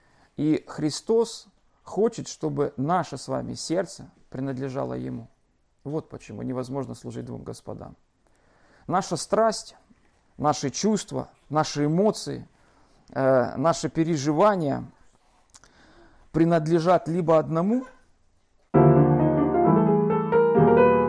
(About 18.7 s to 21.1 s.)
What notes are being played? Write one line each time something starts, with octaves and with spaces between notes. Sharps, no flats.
D#2 D3 F3 A#3 E4
D4
D#4
D4
D#4
F4
G2 E3 A3 E4
A4
G#4
A4
A#4
E2 B2 G3 A#3
A#4
B4